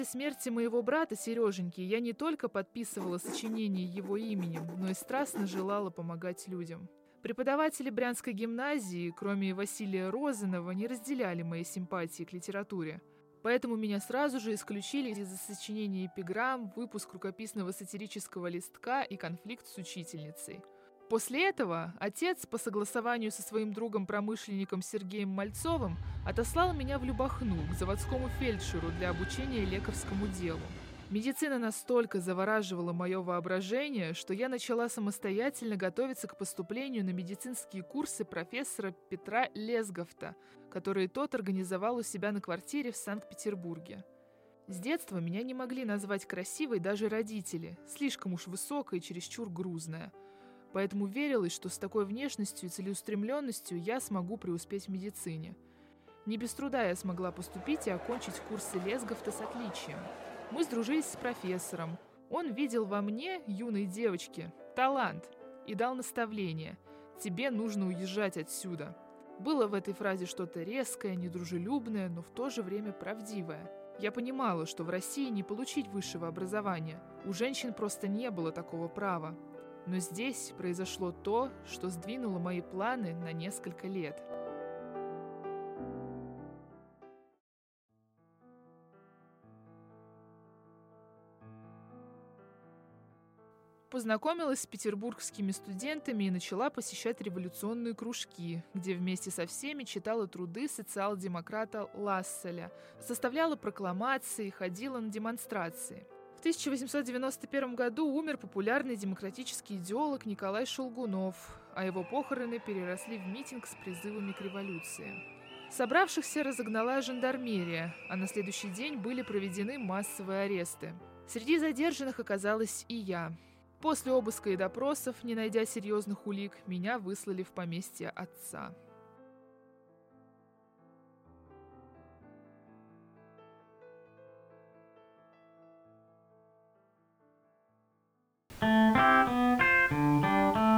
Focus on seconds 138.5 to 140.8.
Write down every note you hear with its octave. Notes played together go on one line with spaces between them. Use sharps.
A3
C4 E4 G4
B3
F4 C5
D3
G3 D4
A3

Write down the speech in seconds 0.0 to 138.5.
смерти моего брата Сереженьки я не только подписывала сочинение его именем, но и страстно желала помогать людям. Преподаватели Брянской гимназии, кроме Василия Розанова, не разделяли мои симпатии к литературе. Поэтому меня сразу же исключили из-за сочинения эпиграмм, выпуск рукописного сатирического листка и конфликт с учительницей. После этого отец, по согласованию со своим другом-промышленником Сергеем Мальцовым, отослал меня в Любахну, к заводскому фельдшеру для обучения лекарскому делу. Медицина настолько завораживала мое воображение, что я начала самостоятельно готовиться к поступлению на медицинские курсы профессора Петра Лесговта, которые тот организовал у себя на квартире в Санкт-Петербурге. С детства меня не могли назвать красивой даже родители, слишком уж высокая и чересчур грузная. Поэтому верилось, что с такой внешностью и целеустремленностью я смогу преуспеть в медицине. Не без труда я смогла поступить и окончить курсы Лесговта с отличием– мы сдружились с профессором. Он видел во мне, юной девочке, талант и дал наставление. «Тебе нужно уезжать отсюда». Было в этой фразе что-то резкое, недружелюбное, но в то же время правдивое. Я понимала, что в России не получить высшего образования. У женщин просто не было такого права. Но здесь произошло то, что сдвинуло мои планы на несколько лет. Познакомилась с петербургскими студентами и начала посещать революционные кружки, где вместе со всеми читала труды социал-демократа Ласселя, составляла прокламации, ходила на демонстрации. В 1891 году умер популярный демократический идеолог Николай Шелгунов, а его похороны переросли в митинг с призывами к революции. Собравшихся разогнала жандармерия, а на следующий день были проведены массовые аресты. Среди задержанных оказалась и я. После обыска и допросов, не найдя серьезных улик, меня выслали в поместье отца.